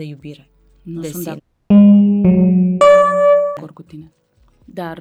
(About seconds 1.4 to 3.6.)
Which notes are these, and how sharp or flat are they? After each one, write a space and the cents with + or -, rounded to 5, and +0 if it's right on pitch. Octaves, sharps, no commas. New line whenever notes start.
G#3 -35
F#3 -30
D5 -25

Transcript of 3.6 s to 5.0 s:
acord cu tine. Dar